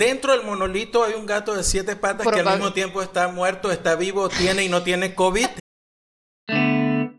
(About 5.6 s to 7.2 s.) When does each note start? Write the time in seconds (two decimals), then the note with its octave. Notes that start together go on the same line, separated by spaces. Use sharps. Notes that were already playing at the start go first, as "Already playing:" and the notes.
6.49 A3
6.52 D3
6.55 B3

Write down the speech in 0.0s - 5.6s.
Dentro del monolito hay un gato de siete patas que al mismo tiempo está muerto, está vivo, tiene y no tiene COVID.